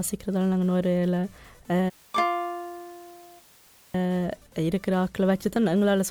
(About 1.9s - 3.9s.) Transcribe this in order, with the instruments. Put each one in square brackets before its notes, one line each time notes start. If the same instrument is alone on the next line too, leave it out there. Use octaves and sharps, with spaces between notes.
[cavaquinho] F4 A4 D6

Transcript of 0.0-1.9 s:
வசிக்கிறதால நாங்கள் நோர்வேல